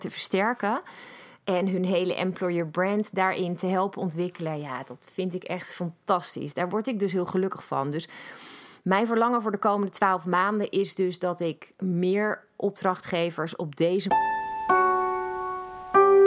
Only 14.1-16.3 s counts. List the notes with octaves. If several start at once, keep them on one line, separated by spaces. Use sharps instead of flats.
A5
F#4
G4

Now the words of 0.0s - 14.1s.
te versterken. En hun hele employer brand daarin te helpen ontwikkelen. Ja, dat vind ik echt fantastisch. Daar word ik dus heel gelukkig van. Dus mijn verlangen voor de komende twaalf maanden is dus dat ik meer opdrachtgevers op deze